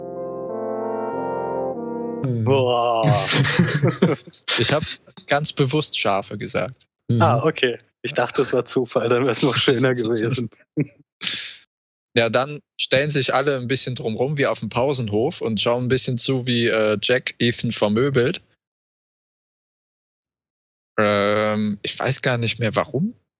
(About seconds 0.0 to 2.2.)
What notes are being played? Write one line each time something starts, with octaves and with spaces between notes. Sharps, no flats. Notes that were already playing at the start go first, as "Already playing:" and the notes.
Already playing: C2 C3 F3
C5
A#2 A3 C4
A#4
F2 C3 G3 C4
G2 E3 A#3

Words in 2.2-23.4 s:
Boah. Ich habe ganz bewusst Schafe gesagt. Mhm. ah, okay. Ich dachte, das war Zufall, dann wäre es noch schöner gewesen. Ja, dann stellen sich alle ein bisschen drumrum wie auf dem Pausenhof und schauen ein bisschen zu, wie äh, Jack Ethan vermöbelt. Ähm, ich weiß gar nicht mehr warum,